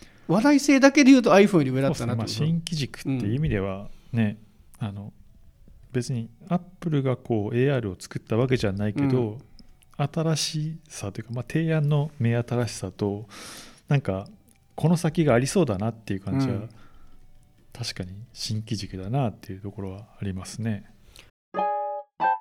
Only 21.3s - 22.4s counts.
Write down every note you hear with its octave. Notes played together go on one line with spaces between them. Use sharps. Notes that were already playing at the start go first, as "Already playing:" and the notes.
G#4 D5 G#5
C5 G5 A5 B5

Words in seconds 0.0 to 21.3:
話題性だけで言うと iPhone より上だったなと。ね。まあ、新機軸っていう意味ではね、あの 別にアップルがこう AR を作ったわけじゃないけど、新しさというか、まあ、提案の目新しさとなんかこの先がありそうだなっていう感じは、うん。確かに新機軸だなっていうところはありますね。